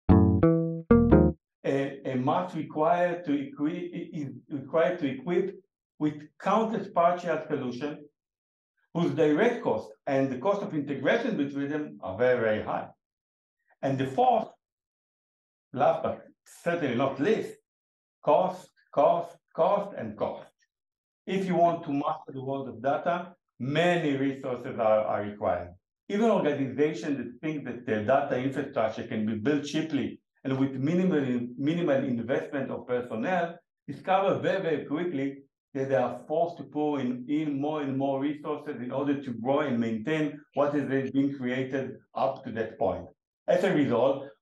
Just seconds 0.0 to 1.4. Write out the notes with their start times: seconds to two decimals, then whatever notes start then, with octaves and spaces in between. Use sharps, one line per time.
0.09 F#2 A2
0.43 E3
0.91 E1 A#3
1.11 D#2 D#3 F3 G#3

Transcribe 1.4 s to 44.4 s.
uh, must require to equip, required to equip with countless partial solution whose direct cost and the cost of integration between them are very, very high. And the fourth, last but certainly not least, cost, cost, cost, and cost. If you want to master the world of data, many resources are, are required. Even organizations that think that their data infrastructure can be built cheaply and with minimal, minimal investment of personnel discover very, very quickly that they are forced to pour in, in more and more resources in order to grow and maintain what has been created up to that point. As a result,